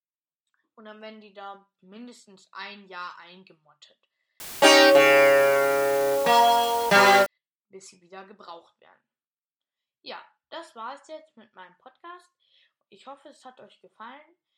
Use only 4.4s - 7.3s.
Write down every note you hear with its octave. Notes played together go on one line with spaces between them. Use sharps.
C#4 D#4 G4
C#3
A#3
B2 G3